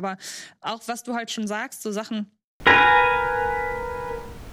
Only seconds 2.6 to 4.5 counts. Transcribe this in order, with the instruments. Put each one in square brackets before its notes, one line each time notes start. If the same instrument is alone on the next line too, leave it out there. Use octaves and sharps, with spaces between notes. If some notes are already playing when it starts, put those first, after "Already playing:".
[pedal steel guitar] A#4 B4 G#5 A#5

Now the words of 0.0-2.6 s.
Aber auch was du halt schon sagst, so Sachen